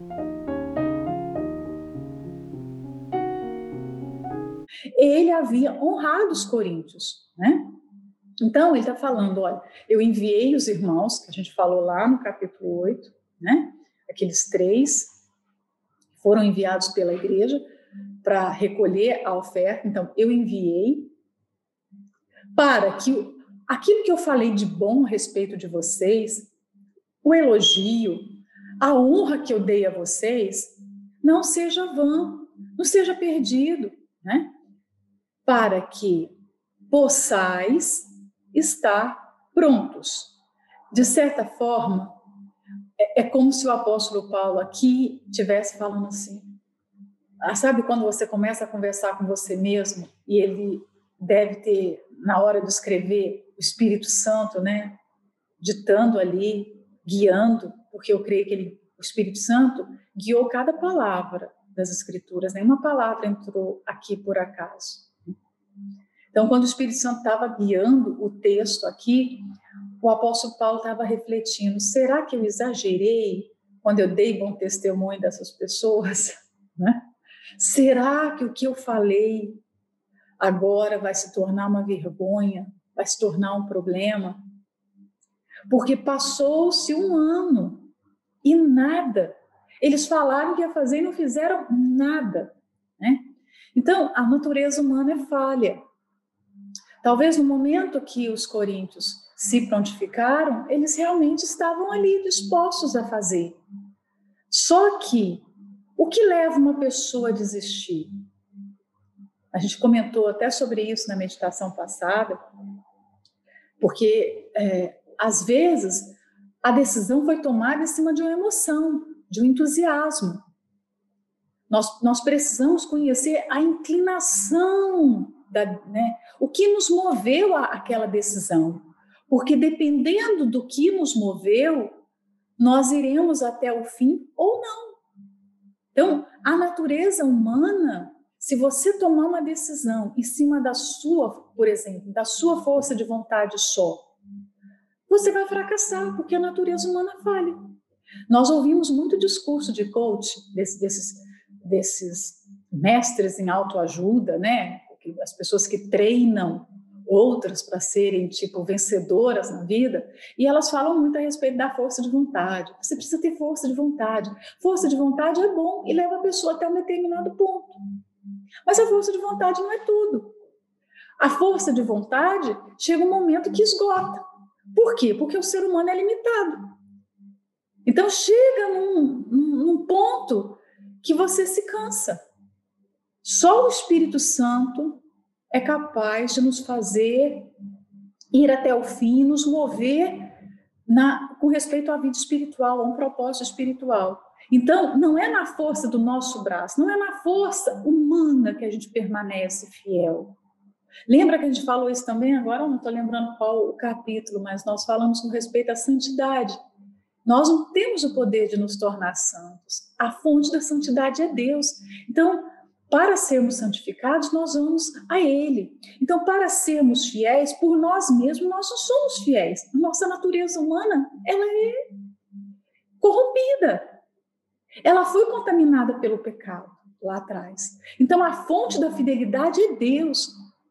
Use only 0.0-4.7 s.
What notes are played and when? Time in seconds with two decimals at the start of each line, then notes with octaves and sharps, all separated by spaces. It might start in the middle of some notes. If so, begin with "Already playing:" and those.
Already playing: F3
0.10 F5
0.18 D#2 D#4 D#5
0.47 D#2 C#4 C#5
0.76 C#3 D#4 D#5
1.06 F3 F4 F5
1.35 D#2 D#4 D#5
1.65 D#2
1.95 C#3
2.24 F3
2.53 C3
2.83 C#4
3.12 D#3 F#4 F#5
3.42 A#3
3.72 C3
4.01 C#4
4.24 F#5
4.30 D#3 G#4 G#5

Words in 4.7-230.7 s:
ele havia honrado os coríntios, né? Então, ele está falando, olha, eu enviei os irmãos, que a gente falou lá no capítulo 8, né? Aqueles três foram enviados pela igreja para recolher a oferta. Então, eu enviei para que aquilo que eu falei de bom a respeito de vocês, o elogio, a honra que eu dei a vocês, não seja vã, não seja perdido, né? para que possais estar prontos. De certa forma, é, é como se o apóstolo Paulo aqui tivesse falando assim. Ah, sabe quando você começa a conversar com você mesmo e ele deve ter, na hora de escrever, o Espírito Santo, né, ditando ali, guiando, porque eu creio que ele, o Espírito Santo guiou cada palavra das Escrituras, nenhuma palavra entrou aqui por acaso. Então, quando o Espírito Santo estava guiando o texto aqui, o apóstolo Paulo estava refletindo: será que eu exagerei quando eu dei bom testemunho dessas pessoas? Né? Será que o que eu falei agora vai se tornar uma vergonha, vai se tornar um problema? Porque passou-se um ano e nada. Eles falaram que ia fazer e não fizeram nada. Né? Então, a natureza humana é falha. Talvez no momento que os coríntios se prontificaram, eles realmente estavam ali dispostos a fazer. Só que o que leva uma pessoa a desistir? A gente comentou até sobre isso na meditação passada, porque é, às vezes a decisão foi tomada em cima de uma emoção, de um entusiasmo. Nós, nós precisamos conhecer a inclinação, da, né, o que nos moveu a, aquela decisão. Porque dependendo do que nos moveu, nós iremos até o fim ou não. Então, a natureza humana, se você tomar uma decisão em cima da sua, por exemplo, da sua força de vontade só, você vai fracassar, porque a natureza humana falha. Nós ouvimos muito discurso de coach, desse, desses, desses mestres em autoajuda, né? As pessoas que treinam outras para serem tipo vencedoras na vida, e elas falam muito a respeito da força de vontade. Você precisa ter força de vontade. Força de vontade é bom e leva a pessoa até um determinado ponto. Mas a força de vontade não é tudo. A força de vontade chega um momento que esgota. Por quê? Porque o ser humano é limitado. Então chega num, num ponto que você se cansa. Só o Espírito Santo é capaz de nos fazer ir até o fim, nos mover na, com respeito à vida espiritual, a um propósito espiritual. Então, não é na força do nosso braço, não é na força humana que a gente permanece fiel. Lembra que a gente falou isso também? Agora não estou lembrando qual o capítulo, mas nós falamos com respeito à santidade. Nós não temos o poder de nos tornar santos. A fonte da santidade é Deus. Então, para sermos santificados, nós vamos a Ele. Então, para sermos fiéis, por nós mesmos, nós não somos fiéis. Nossa natureza humana, ela é corrompida. Ela foi contaminada pelo pecado lá atrás. Então, a fonte da fidelidade é Deus.